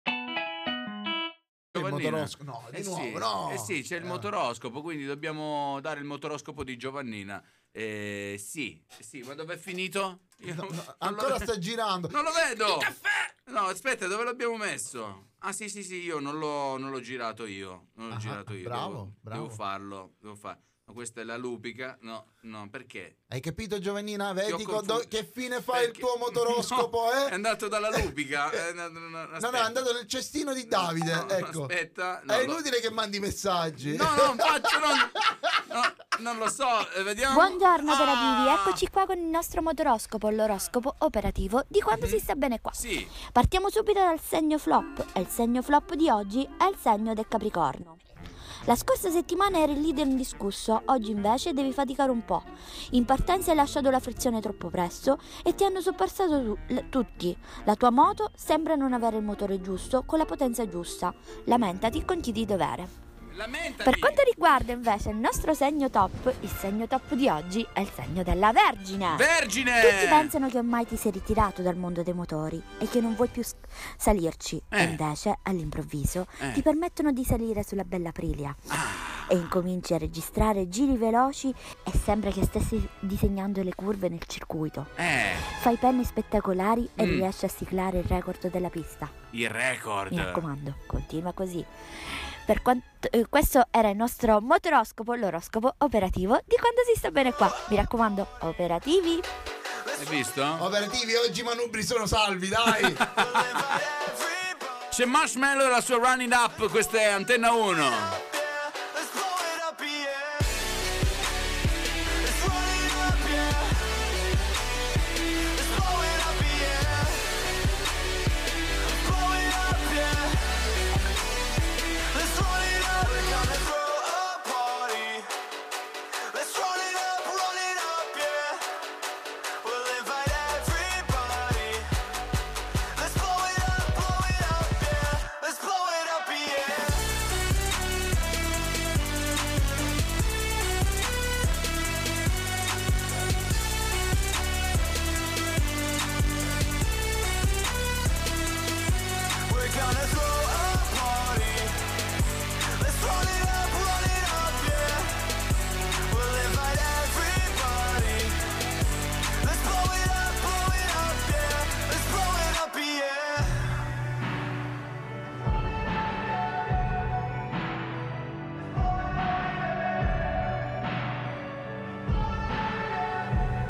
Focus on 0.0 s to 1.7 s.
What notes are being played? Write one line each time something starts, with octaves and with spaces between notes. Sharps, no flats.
B3 F#5 A5
E4
E5 G#5
E4
B3 D#5 F#5
G#3
E4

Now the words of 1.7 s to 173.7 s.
il Giovannina. motoroscopo, no, di eh nuovo, sì, no. Eh sì, c'è il Eh. motoroscopo, quindi dobbiamo dare il motoroscopo di Giovannina. Eh, sì, sì, ma dov'è finito? Io No, non- no, ancora sta girando. Non lo vedo! Il caffè! No, aspetta, dove l'abbiamo messo? Ah, sì, sì, sì, io non l'ho, non l'ho girato io. Non l'ho Ah, girato io. bravo, devo, bravo. Devo farlo, devo farlo. Ma questa è la lupica. No, no, perché? Hai capito Giovannina? Vedi do- che fine fa il Perché- tuo motoroscopo, No, eh? È andato dalla lupica. andato- no, no, No, no, è andato nel cestino di Davide, No, no, ecco. aspetta, no, è lo- inutile che mandi messaggi. No, non faccio, non, no, non lo so, eh, vediamo. Buongiorno Ah! operativi, eccoci qua con il nostro motoroscopo, l'oroscopo operativo di quando si sta bene qua. Sì, Partiamo subito dal segno flop e il segno flop di oggi è il segno del Capricorno. La scorsa settimana eri il leader indiscusso, oggi invece devi faticare un po'. In partenza hai lasciato la frizione troppo presto e ti hanno sorpassato tu- l- tutti. La tua moto sembra non avere il motore giusto con la potenza giusta. Lamentati con chi di dovere. Per quanto riguarda invece il nostro segno top, il segno top di oggi è il segno della Vergine. Vergine! Tutti pensano che ormai ti sei ritirato dal mondo dei motori e che non vuoi più salirci. Eh. E invece, all'improvviso, Eh. ti permettono di salire sulla bella Aprilia. Ah. E incominci a registrare giri veloci e sembra che stessi disegnando le curve nel circuito. Eh, Fai penne spettacolari e Mm. riesci a siglare il record della pista. il record. Mi raccomando, continua così. Per quanto, eh, questo era il nostro motoroscopo, l'oroscopo operativo di quando si sta bene qua. Mi raccomando, operativi! Hai visto? Operativi, oggi i manubri sono salvi, dai. C'è Marshmallow e la sua Running Up, questa è Antenna 1.